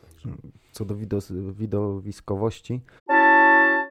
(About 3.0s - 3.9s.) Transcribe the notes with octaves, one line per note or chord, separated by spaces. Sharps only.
C#4 E4 F#4 A5